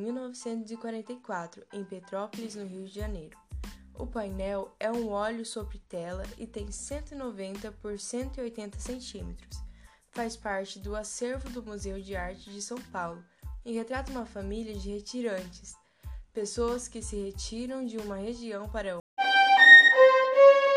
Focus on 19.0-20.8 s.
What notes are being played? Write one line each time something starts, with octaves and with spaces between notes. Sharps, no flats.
G5
A#6
C5
C#5